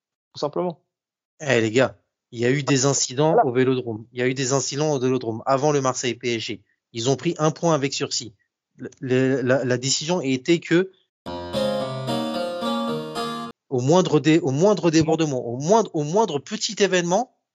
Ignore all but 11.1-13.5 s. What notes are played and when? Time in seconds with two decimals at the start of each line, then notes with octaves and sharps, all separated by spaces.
11.26 F2
11.53 C#3 G#3 C4
11.80 C3
12.07 F#3 A#3 D#4
12.34 F3
12.61 A#3 C#4
12.88 D#3
13.15 A#3 F4 G#4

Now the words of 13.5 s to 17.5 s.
au moindre dé, au moindre débordement, au moindre au moindre petit événement,